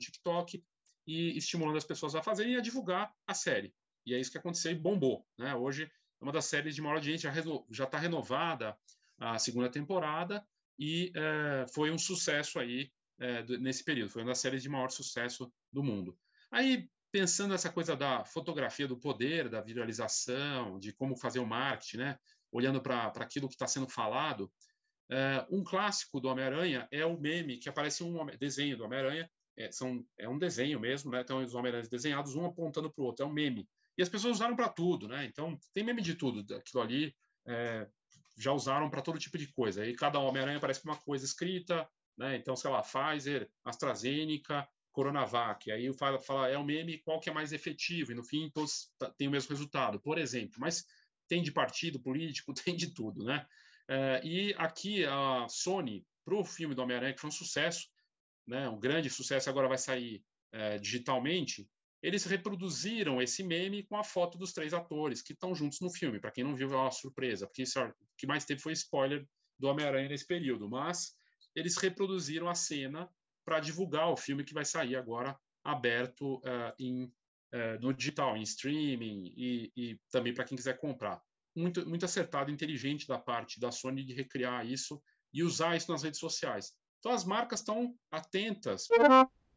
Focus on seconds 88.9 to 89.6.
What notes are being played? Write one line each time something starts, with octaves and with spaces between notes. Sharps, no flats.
A#4
A#3
D4
C4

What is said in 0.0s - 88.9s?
TikTok e estimulando as pessoas a fazerem e a divulgar a série. E é isso que aconteceu e bombou. Né? Hoje é uma das séries de maior audiência, já está renovada a segunda temporada e é, foi um sucesso aí é, nesse período. Foi uma das séries de maior sucesso do mundo. Aí, pensando nessa coisa da fotografia do poder, da viralização, de como fazer o marketing, né? olhando para aquilo que está sendo falado, é, um clássico do Homem-Aranha é o meme que aparece um desenho do Homem-Aranha é, são, é um desenho mesmo, né? Então, os Homem-Aranhas desenhados, um apontando para o outro, é um meme. E as pessoas usaram para tudo, né? Então, tem meme de tudo. Aquilo ali é, já usaram para todo tipo de coisa. E cada Homem-Aranha aparece uma coisa escrita, né? Então, sei lá, Pfizer, AstraZeneca, Coronavac. Aí fala, fala é o um meme, qual que é mais efetivo? E no fim, todos têm o mesmo resultado, por exemplo. Mas tem de partido político, tem de tudo, né? É, e aqui a Sony, para o filme do Homem-Aranha, que foi um sucesso, né, um grande sucesso agora vai sair é, digitalmente, eles reproduziram esse meme com a foto dos três atores que estão juntos no filme. Para quem não viu, é uma surpresa, porque isso, o que mais teve foi spoiler do Homem-Aranha nesse período. Mas eles reproduziram a cena para divulgar o filme que vai sair agora aberto uh, em, uh, no digital, em streaming e, e também para quem quiser comprar. Muito, muito acertado, inteligente da parte da Sony de recriar isso e usar isso nas redes sociais. Então as marcas estão atentas